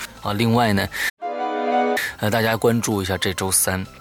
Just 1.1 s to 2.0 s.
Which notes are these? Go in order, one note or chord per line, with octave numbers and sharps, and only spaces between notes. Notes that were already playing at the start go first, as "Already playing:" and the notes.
B3 D#4 G#4 B4 D5 F5
F#5
F5
F5
F#5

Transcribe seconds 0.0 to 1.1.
啊。另外呢，